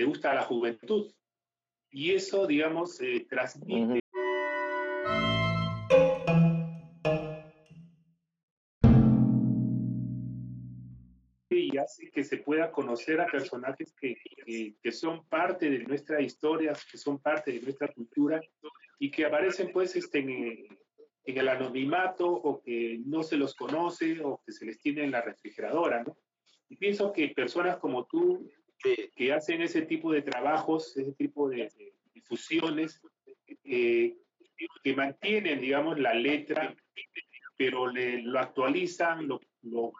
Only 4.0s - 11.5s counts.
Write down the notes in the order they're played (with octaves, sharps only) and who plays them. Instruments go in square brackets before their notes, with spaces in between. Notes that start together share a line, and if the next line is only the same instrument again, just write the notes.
[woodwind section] D4 E4 F#4 [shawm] B5
[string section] A1 C6 [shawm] E5
[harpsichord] C#4 B4 C5
E3
D#3
[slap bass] B1 C3 A3 A#3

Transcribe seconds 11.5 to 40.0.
y hace que se pueda conocer a personajes que, que, son parte de nuestra historia, que son parte de nuestra cultura y que aparecen pues este, en, en, el anonimato o que no se los conoce o que se les tiene en la refrigeradora, ¿no? Y pienso que personas como tú, que, hacen ese tipo de trabajos, ese tipo de, difusiones, eh, que mantienen, digamos, la letra, pero le, lo actualizan, lo, lo,